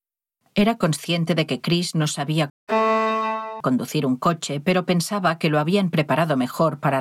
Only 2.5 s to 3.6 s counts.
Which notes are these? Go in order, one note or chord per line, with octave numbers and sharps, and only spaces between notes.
A3